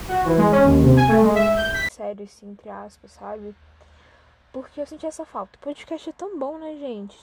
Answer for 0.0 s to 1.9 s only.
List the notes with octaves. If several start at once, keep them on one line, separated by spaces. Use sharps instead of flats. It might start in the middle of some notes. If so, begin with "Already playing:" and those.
F#4
E3
G#3
C#4
D#2
C3
G#5
A3
G#3
E5
G6
B6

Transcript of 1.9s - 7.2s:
sério, assim, entre aspas, sabe? Porque eu senti essa falta. O podcast é tão bom, né, gente?